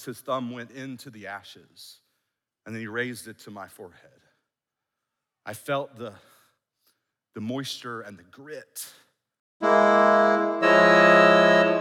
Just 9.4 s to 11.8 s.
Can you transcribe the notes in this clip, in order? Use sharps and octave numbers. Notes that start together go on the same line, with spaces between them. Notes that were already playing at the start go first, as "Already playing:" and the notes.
G#3 A#3 E4
F3 G#3 E4 C#5 D#5 E6